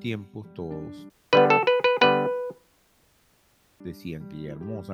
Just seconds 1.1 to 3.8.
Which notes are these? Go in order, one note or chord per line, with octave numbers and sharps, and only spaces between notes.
D3 G3 B3 B4
A4
B4
B4
D3 G3 B3 B4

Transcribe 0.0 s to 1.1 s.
tiempos. Todos